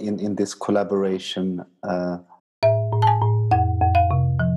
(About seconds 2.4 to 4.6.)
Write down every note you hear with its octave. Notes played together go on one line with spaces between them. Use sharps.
A2 E5
A2
A5
G#5
A2
F2 F#5
F2
F5
C3
F3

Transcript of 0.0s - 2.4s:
in, in this collaboration. Uh,